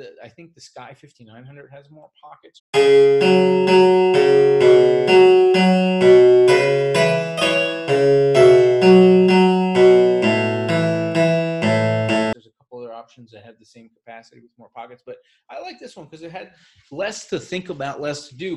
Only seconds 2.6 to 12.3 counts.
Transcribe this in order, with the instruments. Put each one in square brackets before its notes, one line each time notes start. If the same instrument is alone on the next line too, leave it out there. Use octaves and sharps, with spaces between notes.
[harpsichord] C#3 G#4
F#3
F#3
C#3
B2
F#3
F#3
B2
C#3 B4
E3 B4
D#5
E3 C#5
C#3
B2 E5
F#3
F#3
B2
A2
E3
E3
A2
A2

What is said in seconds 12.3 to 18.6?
There's a couple other options that have the same capacity with more pockets, but I like this one because it had less to think about, less to do.